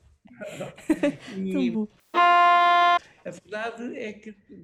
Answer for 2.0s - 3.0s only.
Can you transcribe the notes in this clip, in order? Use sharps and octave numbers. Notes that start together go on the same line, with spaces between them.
F4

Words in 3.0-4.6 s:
a verdade é que,